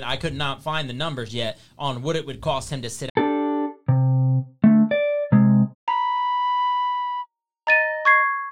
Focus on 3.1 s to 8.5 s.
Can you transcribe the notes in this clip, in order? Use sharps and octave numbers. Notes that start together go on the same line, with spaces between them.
D4 G4 A4
C3
D3 A3
D5
C3 G#3
A#5 B5
D#5 A#5 A6 D#7
C#6 G#6 C7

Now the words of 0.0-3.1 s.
I could not find the numbers yet on what it would cost him to sit